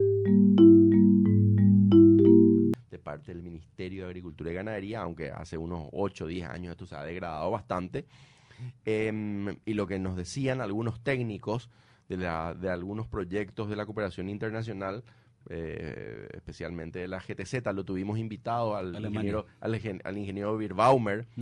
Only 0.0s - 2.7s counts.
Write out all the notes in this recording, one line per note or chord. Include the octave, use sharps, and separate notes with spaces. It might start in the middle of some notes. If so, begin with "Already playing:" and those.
Already playing: G#2 G4
G3 A#3
G#2 E4
G3 A#3
G#2
G3 A#3
G#2 E4
G4
G3 A#3 E4
C#3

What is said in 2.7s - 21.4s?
de parte del Ministerio de Agricultura y Ganadería, aunque hace unos 8 o 10 años esto se ha degradado bastante. Em, y lo que nos decían algunos técnicos de, la, de algunos proyectos de la cooperación internacional, eh, especialmente de la GTZ, lo tuvimos invitado al Alemania. ingeniero, al, ingen- al ingeniero Birbaumer